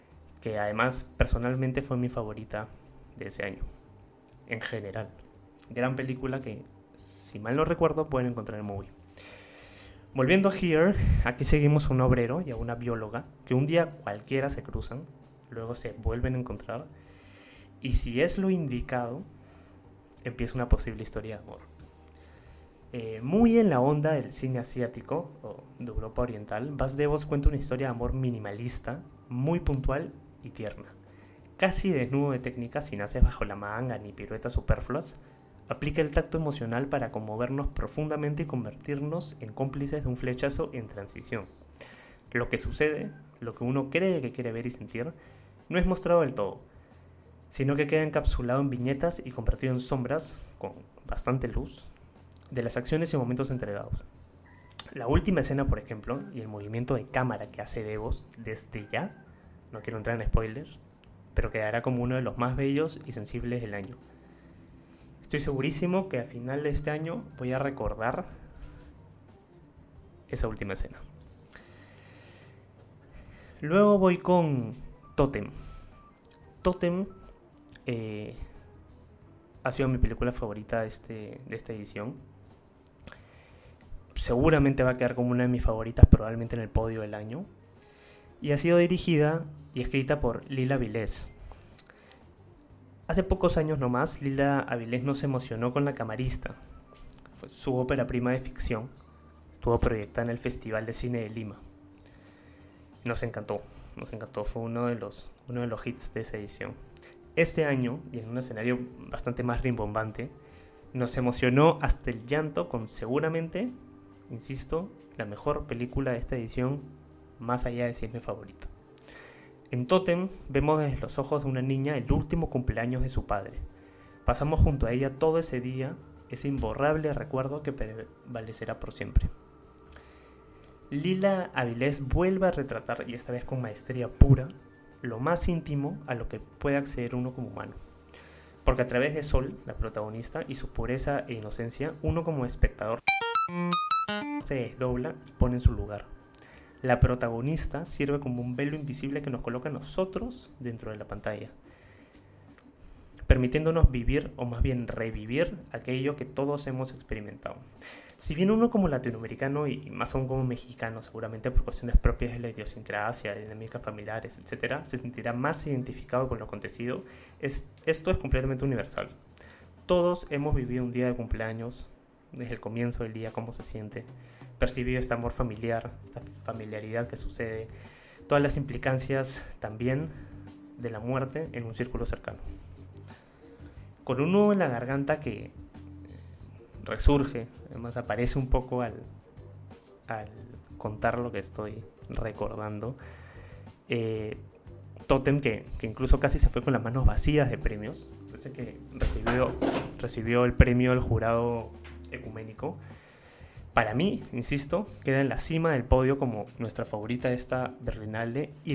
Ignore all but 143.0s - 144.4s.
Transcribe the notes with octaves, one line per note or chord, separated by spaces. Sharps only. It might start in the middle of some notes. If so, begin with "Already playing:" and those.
G5
A#4
E6
F3
D#6
E6
G#3
D4